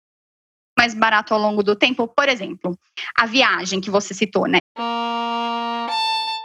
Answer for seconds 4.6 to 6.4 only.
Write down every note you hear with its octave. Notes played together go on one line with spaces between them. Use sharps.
A#3
A5